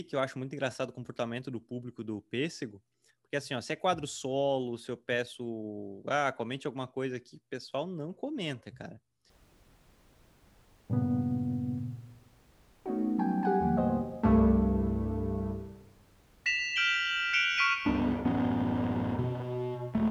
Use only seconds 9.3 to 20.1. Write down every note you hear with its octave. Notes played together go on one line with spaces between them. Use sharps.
G2 A#2 C#3 B3
A3 B3 C#4 D#4 F#4
F#3 G3 G5 G#5
G4 F#5 G#5
D#2 A#2 D3 F3 A#3
C2 A2 F#3 B3 C5 D#5
C2 G2 A3
A#6 B6 E7 F7
F6 G6 D7 F#7 G7
F#6 C#7 D7 E7 F7 G7
C#6 F6 B6 D7 D#7
C#2 G2 B3 D4
A1 F#2 B3 C#4
B2
D#1 A3